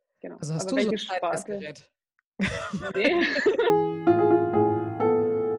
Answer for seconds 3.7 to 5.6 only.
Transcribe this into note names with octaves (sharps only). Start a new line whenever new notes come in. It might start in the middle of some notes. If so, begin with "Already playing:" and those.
Already playing: E3 G#4
A2 F4
G#4
F4
A2 G#4
B3 A4